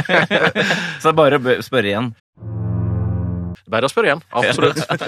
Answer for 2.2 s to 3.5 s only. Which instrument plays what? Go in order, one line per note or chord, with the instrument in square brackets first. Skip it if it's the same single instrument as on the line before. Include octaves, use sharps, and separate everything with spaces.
[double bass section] F2 A2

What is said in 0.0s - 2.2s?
Så det er bare å spørre igjen.